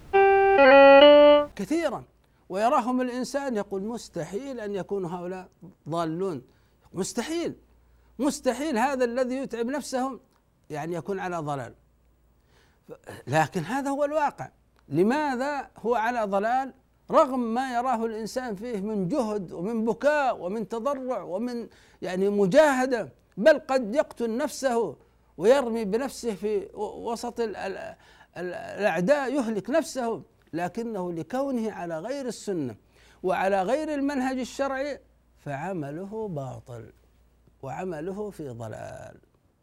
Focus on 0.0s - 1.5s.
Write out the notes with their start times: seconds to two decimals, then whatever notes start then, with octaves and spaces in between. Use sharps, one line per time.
0.14 G4
0.58 C#4
0.65 C4
0.71 C#4
1.01 D4